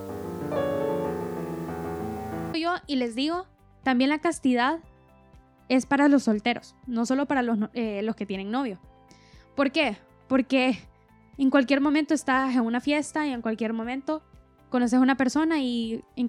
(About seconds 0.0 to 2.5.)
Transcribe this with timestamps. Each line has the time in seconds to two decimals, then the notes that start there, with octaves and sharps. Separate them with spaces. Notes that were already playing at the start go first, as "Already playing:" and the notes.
Already playing: G2 A#4
0.09 E2
0.24 F3
0.41 D3
0.52 D5
0.56 E2 C#5
0.73 E2
0.80 A4
0.88 F3
1.04 E2
1.21 E2
1.36 E3
1.52 E3
1.68 E2
1.84 E2
2.00 A2
2.16 A2
2.32 E3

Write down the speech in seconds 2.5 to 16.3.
yo y les digo, también la castidad es para los solteros, no solo para los, eh, los que tienen novio. ¿Por qué? Porque en cualquier momento estás en una fiesta y en cualquier momento conoces a una persona y en